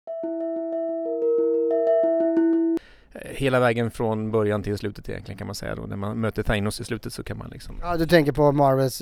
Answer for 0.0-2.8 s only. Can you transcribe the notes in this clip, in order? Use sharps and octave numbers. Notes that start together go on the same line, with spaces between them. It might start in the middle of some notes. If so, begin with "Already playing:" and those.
E5
E4
E5
E4
E5
E4
A#4
A#4
E4
A#4
E5
E5
E4
E4
E4
E4